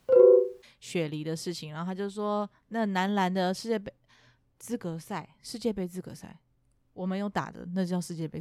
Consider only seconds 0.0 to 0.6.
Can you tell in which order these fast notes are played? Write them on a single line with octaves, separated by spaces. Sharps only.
C5 B4 F#4 G4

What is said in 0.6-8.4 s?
雪梨的事情，然后他就说那男篮的世界杯资格赛，世界杯资格赛。我们有打的，那叫世界杯。